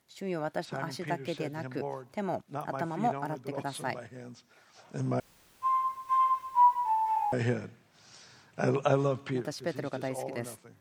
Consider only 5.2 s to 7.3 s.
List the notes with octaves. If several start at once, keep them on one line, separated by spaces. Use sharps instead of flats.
C6
C6
B5
A5
A5
G#5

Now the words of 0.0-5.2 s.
主よ私の足だけでなく手も頭も洗ってください。